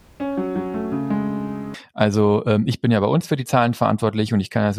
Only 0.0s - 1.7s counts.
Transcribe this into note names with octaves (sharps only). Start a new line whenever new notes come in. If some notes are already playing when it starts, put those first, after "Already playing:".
C#4
F#3
F#3
A3
C#3
G#3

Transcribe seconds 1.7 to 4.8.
also ähm, ich bin ja bei uns für die Zahlen verantwortlich und ich kann das